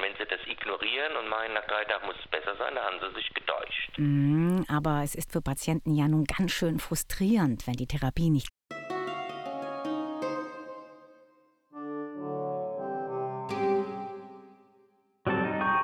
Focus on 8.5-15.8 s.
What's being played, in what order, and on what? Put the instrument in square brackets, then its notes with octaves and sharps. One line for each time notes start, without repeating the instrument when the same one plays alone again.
[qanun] E5
F#4
F5
D#5
C#4
G#5
D#4
C5
[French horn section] D3 [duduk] D4
[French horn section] A2 F#3 C#5 [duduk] D3
[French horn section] E3 G3 [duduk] C4
[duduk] C3
[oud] G#3 G4 [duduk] C4 [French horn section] C#4
[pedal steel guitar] F#3 G3 C4 A4 A5
D#4
G#4 G5 A#5 C#6 G6